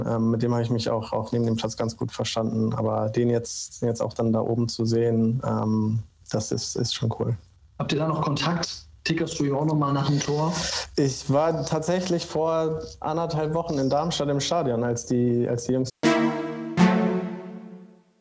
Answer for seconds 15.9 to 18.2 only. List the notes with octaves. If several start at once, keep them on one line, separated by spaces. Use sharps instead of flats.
D#3 A#3 E4
F3 F#3 A3